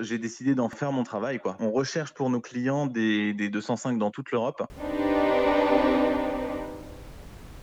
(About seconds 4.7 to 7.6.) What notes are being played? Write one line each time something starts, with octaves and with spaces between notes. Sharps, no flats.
C4 D4 D#4 G4 B4